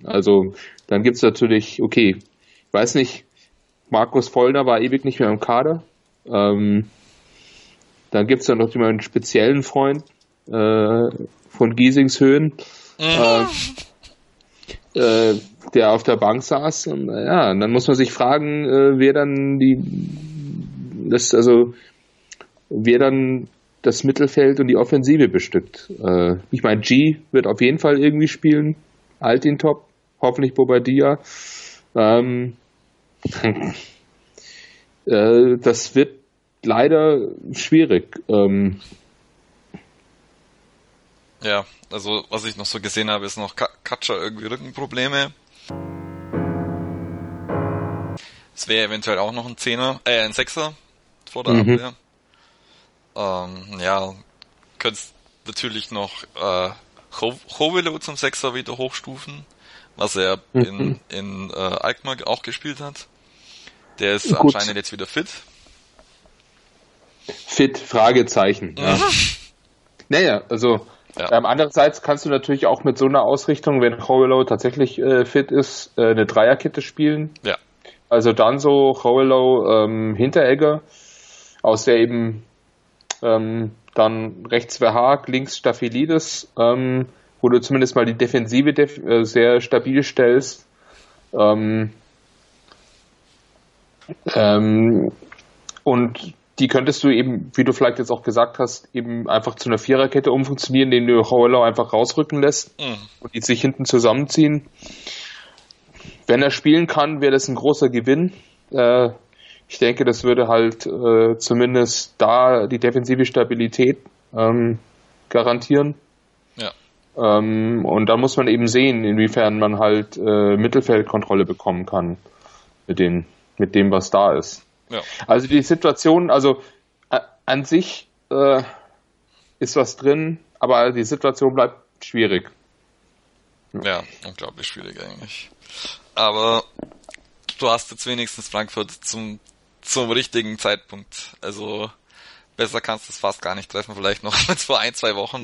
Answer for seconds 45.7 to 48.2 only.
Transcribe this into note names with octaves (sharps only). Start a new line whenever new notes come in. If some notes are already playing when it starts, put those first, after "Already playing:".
Already playing: F#2 C#3 E3
G1 F2 C#3 E3
G#1 F#2 C#3 E3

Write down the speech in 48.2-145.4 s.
Es wäre eventuell auch noch ein Zehner, äh, ein Sechser vor der mhm. Abwehr. Ähm, ja, könntest natürlich noch äh, Chovelo zum Sechser wieder hochstufen, was er mhm. in, in äh, Alkmaar auch gespielt hat. Der ist Gut. anscheinend jetzt wieder fit. Fit, Fragezeichen. Ja. Naja, also ja. ähm, andererseits kannst du natürlich auch mit so einer Ausrichtung, wenn Howellow tatsächlich äh, fit ist, äh, eine Dreierkette spielen. Ja. Also dann so Howellow, ähm, Hinteregger, aus der eben ähm, dann rechts Verhaag, links Staphylidis, ähm, wo du zumindest mal die Defensive def äh, sehr stabil stellst. Ähm, ähm, und die könntest du eben, wie du vielleicht jetzt auch gesagt hast, eben einfach zu einer Viererkette umfunktionieren, den du Heuler einfach rausrücken lässt mhm. und die sich hinten zusammenziehen. Wenn er spielen kann, wäre das ein großer Gewinn. Äh, ich denke, das würde halt äh, zumindest da die defensive Stabilität ähm, garantieren. Ja. Ähm, und da muss man eben sehen, inwiefern man halt äh, Mittelfeldkontrolle bekommen kann mit, den, mit dem, was da ist. Ja. Also die Situation, also äh, an sich äh, ist was drin, aber die Situation bleibt schwierig. Ja, unglaublich schwierig eigentlich. Aber du hast jetzt wenigstens Frankfurt zum, zum richtigen Zeitpunkt. Also besser kannst du es fast gar nicht treffen, vielleicht noch als vor ein, zwei Wochen,